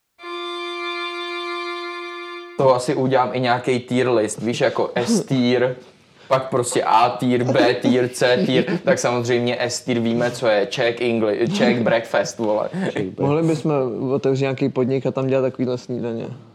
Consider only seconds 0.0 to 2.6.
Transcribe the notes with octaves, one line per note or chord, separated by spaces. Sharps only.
F4 D6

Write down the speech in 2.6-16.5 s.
toho asi udělám i nějaký tier list, víš, jako S tier, pak prostě A tier, B tier, C tier, tak samozřejmě S tier víme, co je Czech English, Czech breakfast, vole. Mohli bychom otevřít nějaký podnik a tam dělat takovýhle snídaně.